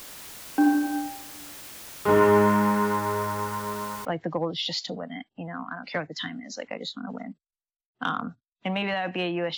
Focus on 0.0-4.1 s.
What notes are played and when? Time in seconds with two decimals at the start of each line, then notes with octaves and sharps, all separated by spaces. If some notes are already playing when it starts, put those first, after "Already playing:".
0.58 D4
2.05 G#2 G#3